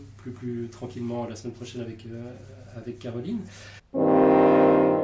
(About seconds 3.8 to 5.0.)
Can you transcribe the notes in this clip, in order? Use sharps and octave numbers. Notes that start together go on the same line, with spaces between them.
G2 A#2 D#3 C4